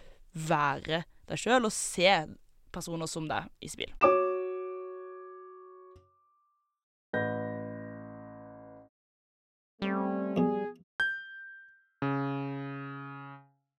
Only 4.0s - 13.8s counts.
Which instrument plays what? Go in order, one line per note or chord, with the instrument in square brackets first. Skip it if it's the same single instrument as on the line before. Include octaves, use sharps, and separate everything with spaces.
[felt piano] F#4 C#5 D6 E7
[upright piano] A1 B4 G6 A#6
[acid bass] G3 [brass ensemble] A3 C4 C#4
[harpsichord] F2 B2 [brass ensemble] G#4
[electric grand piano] G6
C#3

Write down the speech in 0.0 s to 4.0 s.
være deg sjøl og se personer som deg i spill.